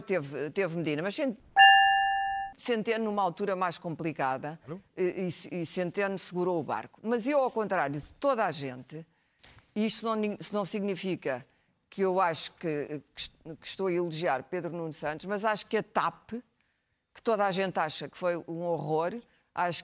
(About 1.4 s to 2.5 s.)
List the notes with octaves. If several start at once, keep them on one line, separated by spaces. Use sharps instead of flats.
G5 G#6 A6 F7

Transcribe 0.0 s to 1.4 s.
teve, teve Medina, mas Cent-